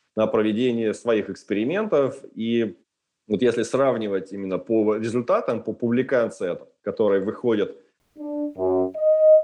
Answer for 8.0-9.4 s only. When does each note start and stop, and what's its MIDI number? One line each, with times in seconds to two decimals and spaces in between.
8.19 8.47 62
8.58 8.83 42
8.96 9.37 75